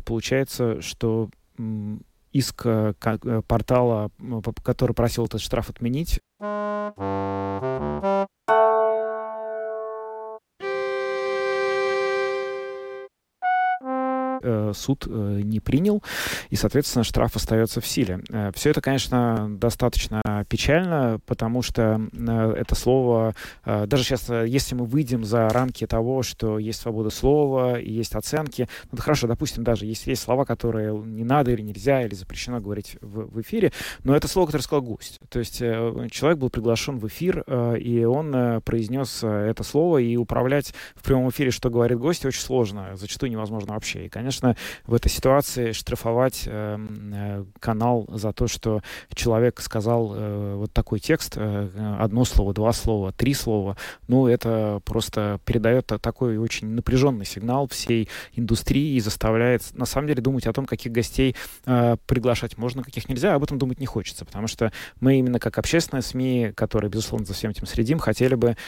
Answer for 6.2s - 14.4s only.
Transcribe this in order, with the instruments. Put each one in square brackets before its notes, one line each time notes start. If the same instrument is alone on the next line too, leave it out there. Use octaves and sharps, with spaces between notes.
[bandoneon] G#3
G2
C3
D2
G3
[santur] A3 F#5
[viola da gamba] G4 C5
[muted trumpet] F#5
C4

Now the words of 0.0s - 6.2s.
получается, что иск э, э, портала, который просил этот штраф отменить,